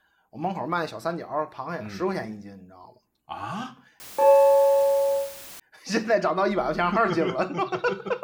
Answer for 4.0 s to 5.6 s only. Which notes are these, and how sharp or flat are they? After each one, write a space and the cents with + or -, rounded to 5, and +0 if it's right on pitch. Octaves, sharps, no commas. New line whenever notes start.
C#5 +0 A5 -15